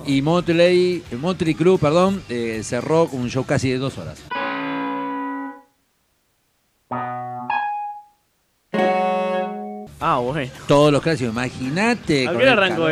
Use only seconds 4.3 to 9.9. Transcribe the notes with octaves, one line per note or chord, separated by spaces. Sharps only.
C#4 B4
B2
G#5
F#3 G#3 F#4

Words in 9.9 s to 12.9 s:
Ah, bueno. Todos los clásicos, imagínate. ¿A qué arrancó calor.